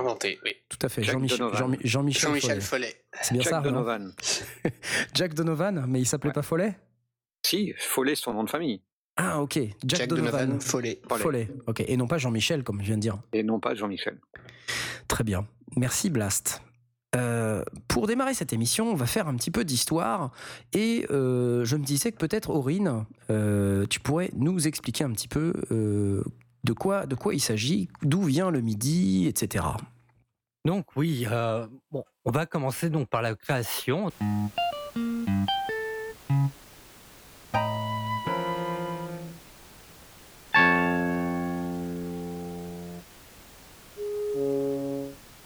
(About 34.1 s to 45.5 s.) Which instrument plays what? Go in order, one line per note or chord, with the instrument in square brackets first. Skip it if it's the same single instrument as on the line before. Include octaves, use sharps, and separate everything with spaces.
[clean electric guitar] G#2
F5
D5
A#3
G2
G5
A4
C#3
[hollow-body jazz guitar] A2 [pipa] D#5 G5 A#5 [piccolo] B5
[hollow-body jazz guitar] E3 C#4 A#4 [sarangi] F3
[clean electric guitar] F2 G#2 C#5 A5
[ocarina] G#4
[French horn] C#3